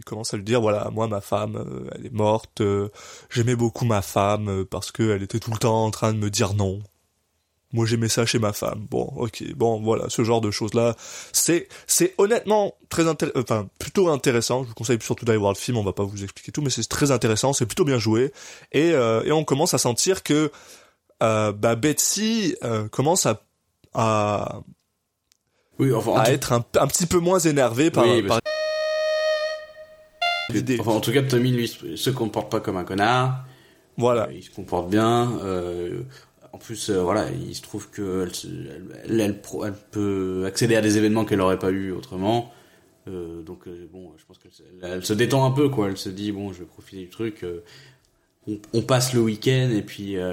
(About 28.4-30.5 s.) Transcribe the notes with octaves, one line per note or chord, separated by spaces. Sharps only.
D#5
F5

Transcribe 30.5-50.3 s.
l'idée. enfin, en tout cas, Tommy, lui, se se comporte pas comme un connard. Voilà. Euh, il se comporte bien. euh, en plus, euh, voilà, il se trouve que elle, peut accéder à des événements qu'elle aurait pas eu autrement. Euh, donc euh, bon, je pense qu'elle se- détend un peu, quoi. Elle se dit bon, je vais profiter du truc. on, on passe le week-end et puis